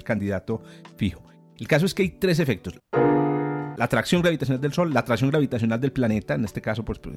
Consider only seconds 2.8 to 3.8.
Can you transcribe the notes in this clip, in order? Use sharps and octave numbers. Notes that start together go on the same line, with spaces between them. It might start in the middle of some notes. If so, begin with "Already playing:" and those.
D3 B3 D4 F4 G#4 A#4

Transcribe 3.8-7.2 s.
La atracción gravitacional del Sol, la atracción gravitacional del planeta, en este caso pues, pues